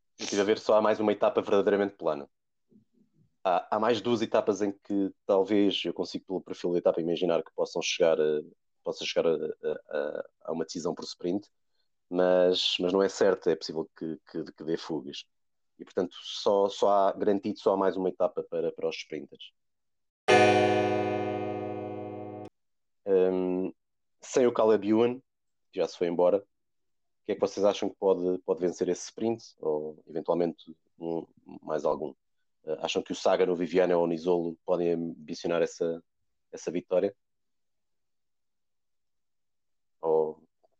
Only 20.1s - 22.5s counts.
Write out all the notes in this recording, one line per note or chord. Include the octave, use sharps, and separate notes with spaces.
G#2 B2 B3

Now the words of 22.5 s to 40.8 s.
Hum, sem o Caleb Ewan, que já se foi embora, o que é que vocês acham que pode, pode vencer esse sprint? Ou eventualmente um- mais algum? Eh, acham que o Saga, o Viviane ou o Nisolo podem ambicionar essa, essa vitória? Ou